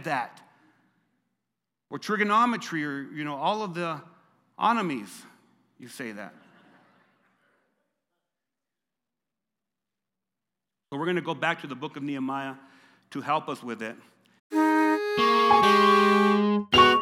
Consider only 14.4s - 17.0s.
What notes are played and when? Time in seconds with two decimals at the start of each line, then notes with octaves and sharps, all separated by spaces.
14.52 D#4 G#4
15.18 A#3 C#6
15.51 G#5
15.63 G#3 G4
16.74 G#3 B3 F#4 C#6 F7